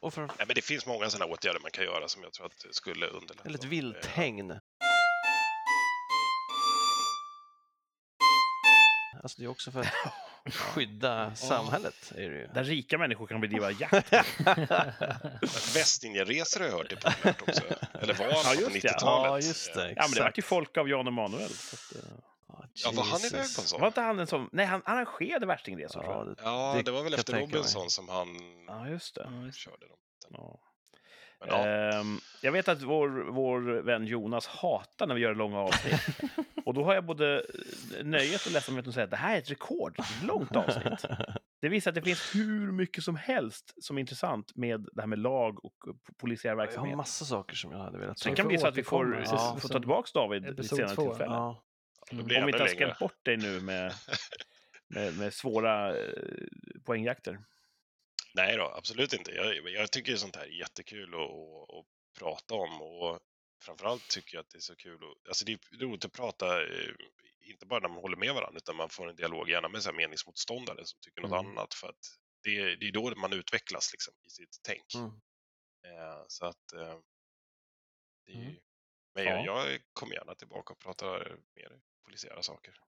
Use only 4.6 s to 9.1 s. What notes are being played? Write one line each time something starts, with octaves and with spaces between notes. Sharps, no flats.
F5
A5
B5
C6
D6
C6
A5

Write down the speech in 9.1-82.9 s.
Alltså det är också för att skydda samhället. Är det ju. Där rika människor kan bedriva jakt. Västindieresor har jag hört är populärt också. Eller var Ja, på just det. 90-talet. Ja, just det. Ja, men det var exakt. ju folk av Jan Emanuel. så att, eh, Ja, var han iväg på en sån? Var inte han en sån? Nej, han arrangerade värstingresor, tror Ja, jag. det, Ja, Det det, var väl efter jag mig. Robinson som han Ja, just det. körde dem. Ja. Men, ja, Ehm, jag vet att vår, vår vän Jonas hatar när vi gör långa avsnitt. Och då har jag både nöjet och ledsamheten att säga att det här är ett rekord. Ett långt avsnitt. Det visar att det finns hur mycket som helst som är intressant med det här med lag och polisiär jag har verksamhet. massa saker som jag hade velat ta Sen upp. kan det bli så att vi får. Ja. får ta tillbaka David vid senare två. tillfälle. Ja, det Om vi inte har skrämt bort dig nu med, med, med svåra eh, poängjakter. Nej då, absolut inte. Jag, jag tycker sånt här är jättekul att, att, att prata om och framförallt tycker jag att det är så kul att, alltså det är roligt att prata, eh, inte bara när man håller med varandra, utan man får en dialog gärna med så här meningsmotståndare som tycker något Mm. annat för att det, är- det är då man utvecklas liksom i sitt tänk. Mm. Eh, så att eh, det är Mm. men Ja. jag, jag kommer gärna tillbaka och pratar mer polisiära saker.